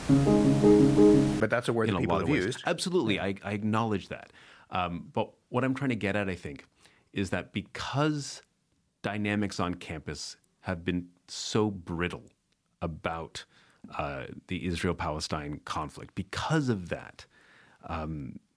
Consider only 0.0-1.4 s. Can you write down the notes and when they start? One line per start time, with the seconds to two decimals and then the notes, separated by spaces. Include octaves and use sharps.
0.09 C#3
0.26 G#3 D#4 G#4
0.44 C#3
0.62 G#3 D#4 G#4
0.79 C#3
0.96 G#3 D#4 G#4
1.13 C#3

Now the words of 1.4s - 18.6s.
But that's a word that people lot of have ways. used. Absolutely, I, I acknowledge that. Um, but what I'm trying to get at, I think, is that because dynamics on campus have been so brittle about uh, the Israel Palestine conflict, because of that, um,